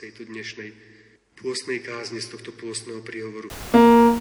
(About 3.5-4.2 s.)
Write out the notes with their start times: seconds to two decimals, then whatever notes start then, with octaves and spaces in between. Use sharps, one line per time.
3.74 A#3